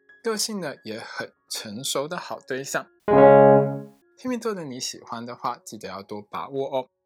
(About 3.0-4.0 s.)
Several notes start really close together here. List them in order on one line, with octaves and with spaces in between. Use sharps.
G#3 C#3 C#4